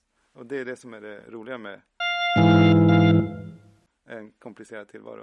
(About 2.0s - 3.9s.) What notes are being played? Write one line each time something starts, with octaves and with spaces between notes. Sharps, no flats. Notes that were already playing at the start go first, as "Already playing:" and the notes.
Already playing: F5
G#2 E3
F5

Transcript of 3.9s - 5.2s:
en komplicerad tillvaro.